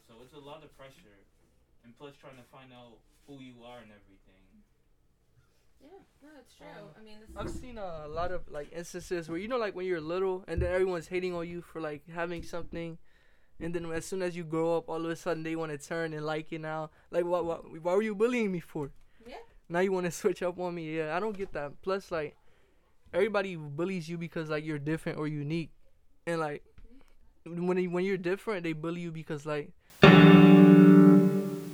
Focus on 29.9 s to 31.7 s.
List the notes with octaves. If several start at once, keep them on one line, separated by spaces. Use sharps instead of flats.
D3 E3 F#3 G3